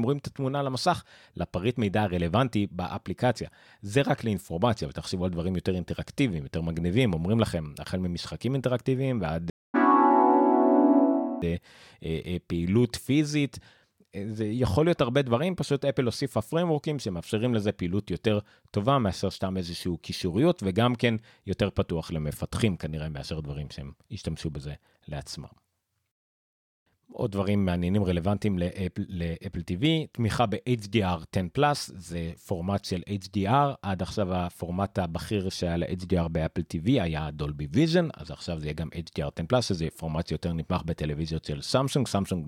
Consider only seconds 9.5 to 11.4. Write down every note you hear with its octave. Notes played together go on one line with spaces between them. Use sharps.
B3 C#4 D4 E4 F#4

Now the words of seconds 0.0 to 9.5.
רואים את התמונה על המסך לפריט מידע הרלוונטי באפליקציה זה רק לאינפורמציה ותחשבו על דברים יותר אינטראקטיביים יותר מגניבים אומרים לכם החל ממשחקים אינטראקטיביים ועד